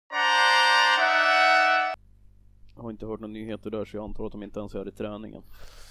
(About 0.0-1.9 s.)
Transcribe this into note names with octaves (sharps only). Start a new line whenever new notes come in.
D4 C5 D5 F#5 A#5 C6
D#4 D5 E5 F#5